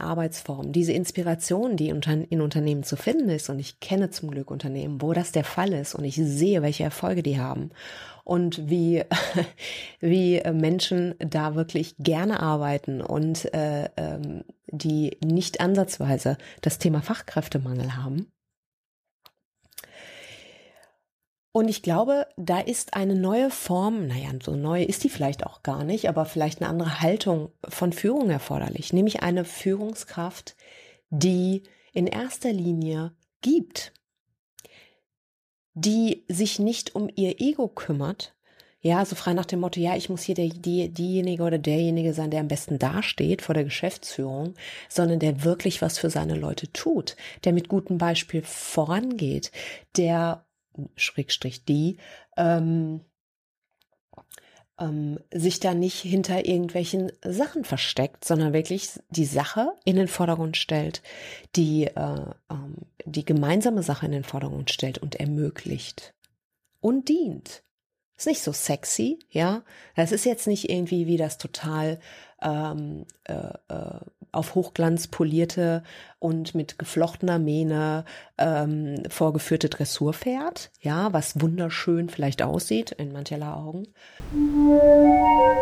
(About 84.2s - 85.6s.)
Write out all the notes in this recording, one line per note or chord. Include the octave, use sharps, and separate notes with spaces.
D4
D4
D5
D4
F#5
A#5
C5